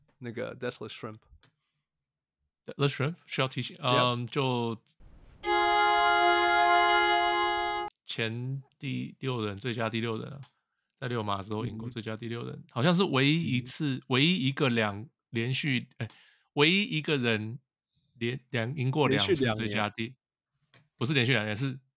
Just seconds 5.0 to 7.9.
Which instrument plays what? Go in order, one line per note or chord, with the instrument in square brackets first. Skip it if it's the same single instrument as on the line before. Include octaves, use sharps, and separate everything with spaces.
[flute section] F4 [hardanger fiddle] G#4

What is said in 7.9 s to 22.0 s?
前第六人，最佳第六人啊，在六马的时候赢过最佳第六人，好像是唯一一次，唯一一个两连续，哎，唯一一个人连两赢过两次最佳第，不是连续两年，是